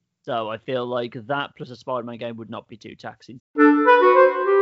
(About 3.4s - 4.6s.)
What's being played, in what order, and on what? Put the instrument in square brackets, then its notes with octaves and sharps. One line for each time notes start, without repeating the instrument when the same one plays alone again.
[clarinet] D4 [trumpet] A4
[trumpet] B4
[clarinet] F#4
[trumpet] C5
[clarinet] G4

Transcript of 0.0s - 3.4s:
So I feel like that plus a Spider-Man game would not be too taxing.